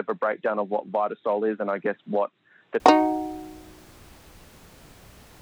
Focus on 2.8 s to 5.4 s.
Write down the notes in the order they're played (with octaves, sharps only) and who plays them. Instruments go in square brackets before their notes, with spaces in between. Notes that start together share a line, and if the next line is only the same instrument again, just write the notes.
[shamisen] D#4 F#4